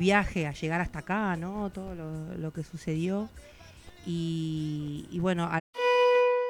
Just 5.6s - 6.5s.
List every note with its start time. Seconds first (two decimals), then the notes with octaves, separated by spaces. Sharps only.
5.77 B4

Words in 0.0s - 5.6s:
viaje a llegar hasta acá, ¿no? Todo lo, lo que sucedió. Y, bueno, a